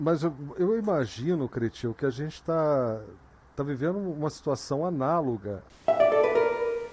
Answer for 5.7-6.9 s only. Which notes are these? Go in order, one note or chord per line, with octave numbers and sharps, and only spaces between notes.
E5
D5
A4
B4
A#4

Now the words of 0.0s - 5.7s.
mas eu, eu, imagino, Cretil, que a gente está tá vivendo uma situação análoga